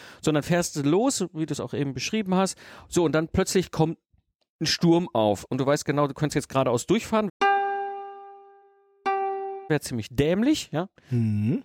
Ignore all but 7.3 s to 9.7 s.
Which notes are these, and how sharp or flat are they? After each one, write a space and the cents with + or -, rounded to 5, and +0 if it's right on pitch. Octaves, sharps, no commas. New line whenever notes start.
G4 +25
G4 -10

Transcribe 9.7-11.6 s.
wäre ziemlich dämlich, ja? Mhm.